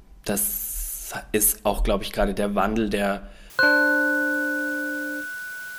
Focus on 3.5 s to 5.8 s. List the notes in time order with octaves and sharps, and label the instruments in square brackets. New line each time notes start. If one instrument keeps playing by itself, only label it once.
[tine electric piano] D4 C5 [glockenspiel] F#6